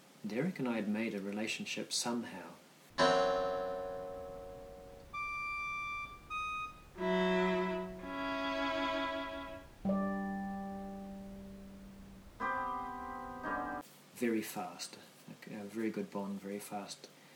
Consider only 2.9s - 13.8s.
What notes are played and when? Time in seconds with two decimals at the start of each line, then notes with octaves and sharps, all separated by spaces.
2.98 F#2 E3 F#3 C4 D4
5.14 D6
6.30 D#6
6.98 F#3 E4
8.03 C#4 E4
9.85 G3 D5
12.40 B3 C4 G4 C5
13.43 D3 G3 C#4 D#4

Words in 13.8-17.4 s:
very fast, a very good bond very fast,